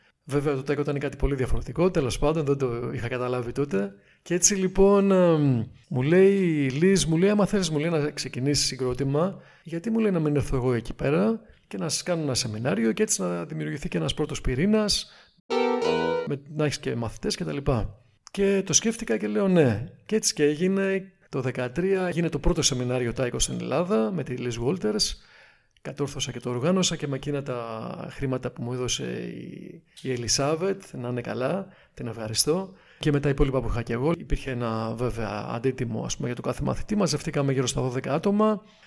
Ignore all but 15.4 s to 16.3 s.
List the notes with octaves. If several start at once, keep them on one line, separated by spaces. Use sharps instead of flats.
B3 G4 A4 A#4
E2 A#4 B4